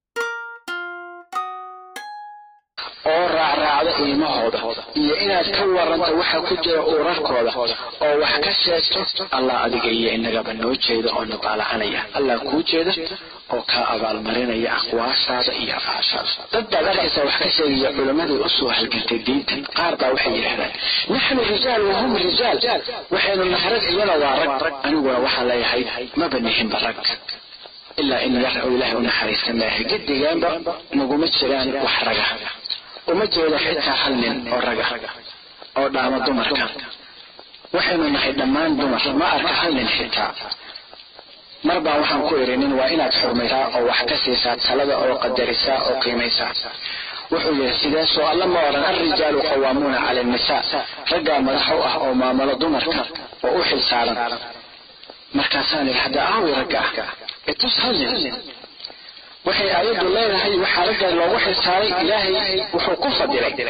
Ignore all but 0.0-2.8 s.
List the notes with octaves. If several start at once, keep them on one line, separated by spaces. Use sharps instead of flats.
A#4 D6
F4
F#4 D#6
G#5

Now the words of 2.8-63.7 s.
oo raacraacdo iimahooda iyo inaad ka waranto waxa ku jira uurarkooda oo wax ka sheegto allah adiga iyo inagaba noo jeeda oo nabaalacanaya allah kuu jeeda oo kaa abaalmarinaya aqwaashaada iyo afcaashaada dad baad arkaysaa wax ka sheegaya culammadii u soo halgantay diintan. Qaar baa waxay yidhahdaan naxnu rijaal wahum rijaal. Waxaynu nahay rag iyana waa rag. Aniguna waxaan leeyahay maba nihinba rag. Ilaa in yar oo ilaahay u naxariista maaha gedigaanba naguma jiraan wax raga uma jeedo xitaa hal nin oo raga oo dhaama dumarka. Waxaynu nahay dhammaan dumar ma arka hal nin xitaa. Mar baa waxaan ku idhi waa inaad xurmaysaa oo wax ka siisaa talada oo qadarisaa oo qiimaysaa. Wuxuu yidhi sideesoo alla ma odhan alrijaalu qawaamuuna cala annisaa raggaa madax u ah oo maamulo dumarka oo u xil saaran. Markaasaan idhi hadda aawi ragga ah itus hal nin waxay aayaddu leedahay waxaa raggaa loogu xilsaaray ilaahay wuxuu ku fadilay